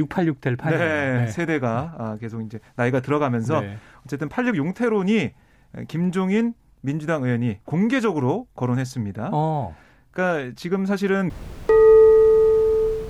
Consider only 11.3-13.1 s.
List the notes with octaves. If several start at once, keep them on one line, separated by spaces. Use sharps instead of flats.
A4